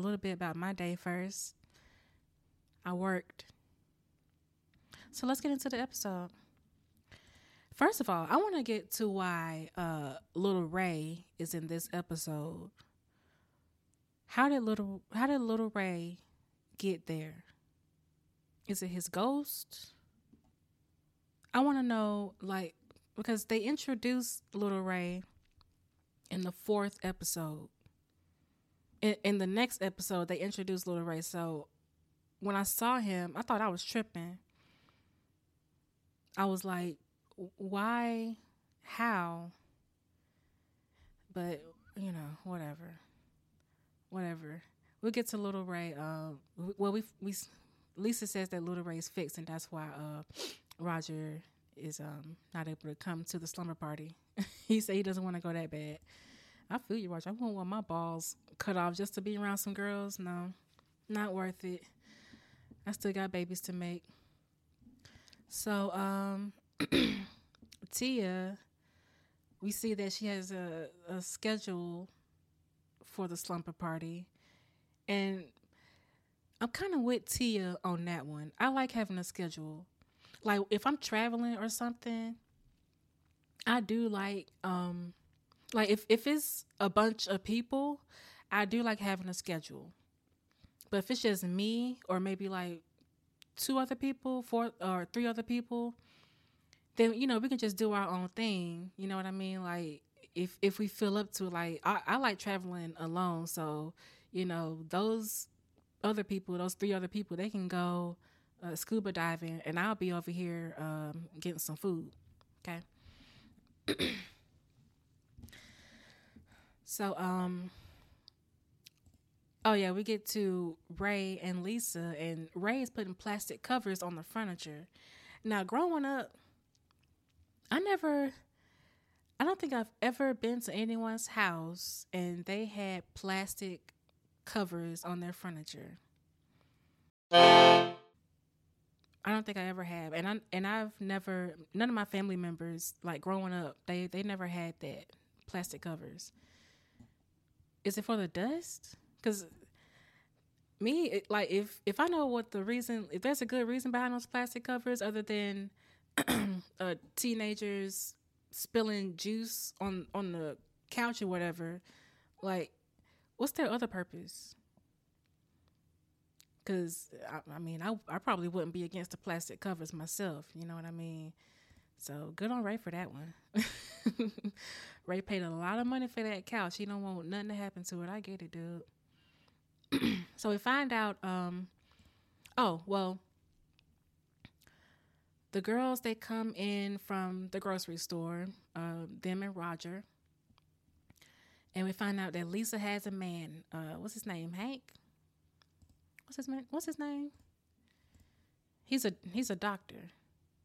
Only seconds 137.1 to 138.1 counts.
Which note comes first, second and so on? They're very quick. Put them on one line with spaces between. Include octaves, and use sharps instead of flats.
F3 C3 A3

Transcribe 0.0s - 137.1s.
little bit about my day first. I worked. So let's get into the episode. First of all, I want to get to why uh, Little Ray is in this episode. How did little How did Little Ray get there? Is it his ghost? I want to know, like, because they introduced Little Ray in the fourth episode. In, in the next episode, they introduced Little Ray. So when I saw him, I thought I was tripping. I was like, why? How? But, you know, whatever. Whatever. We'll get to Little Ray. Uh, well, we, we, Lisa says that Little Ray's fixed, and that's why uh, Roger is um, not able to come to the slumber party. he said he doesn't want to go that bad. I feel you, Roger. I wouldn't want my balls cut off just to be around some girls. No, not worth it. I still got babies to make. So, um, Tia, we see that she has a, a schedule for the slumber party. And I'm kind of with Tia on that one. I like having a schedule. Like if I'm traveling or something, I do like um like if if it's a bunch of people, I do like having a schedule. But if it's just me or maybe like two other people, four or three other people, then you know we can just do our own thing. You know what I mean? Like if if we feel up to like I, I like traveling alone, so you know those other people, those three other people, they can go uh, scuba diving, and I'll be over here um, getting some food. Okay. so um. Oh yeah, we get to Ray and Lisa, and Ray is putting plastic covers on the furniture. Now, growing up, I never, I don't think I've ever been to anyone's house and they had plastic covers on their furniture.